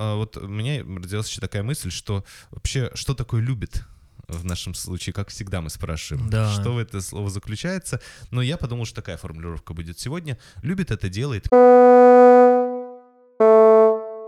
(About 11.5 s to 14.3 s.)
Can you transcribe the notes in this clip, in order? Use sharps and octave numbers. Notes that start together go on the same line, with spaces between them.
B3
A3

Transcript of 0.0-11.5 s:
а, вот у меня родилась еще такая мысль, что вообще, что такое любит? В нашем случае, как всегда, мы спрашиваем, Да. что в это слово заключается. Но я подумал, что такая формулировка будет сегодня. Любит это делает